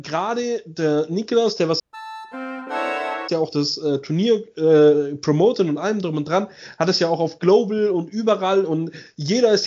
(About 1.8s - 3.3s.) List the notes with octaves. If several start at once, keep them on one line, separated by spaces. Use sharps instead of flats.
A5 E6
C4 C5 F5
D4 E4 A4 A#4 C5 C#5 E5 F#5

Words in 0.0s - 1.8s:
gerade der Niklas, der was